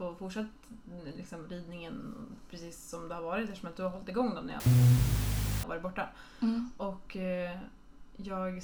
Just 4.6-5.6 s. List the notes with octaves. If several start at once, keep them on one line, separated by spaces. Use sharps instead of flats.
B2
G#1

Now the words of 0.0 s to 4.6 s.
och fortsätta liksom, ridningen precis som det har varit eftersom att du har hållit igång dem när jag